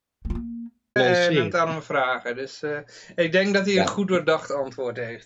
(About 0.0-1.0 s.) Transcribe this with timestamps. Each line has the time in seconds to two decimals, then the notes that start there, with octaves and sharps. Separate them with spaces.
0.25 A3
0.30 F4
0.35 A#3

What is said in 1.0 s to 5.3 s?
en het aan hem vragen. Dus uh, ik denk dat hij een goed doordacht antwoord heeft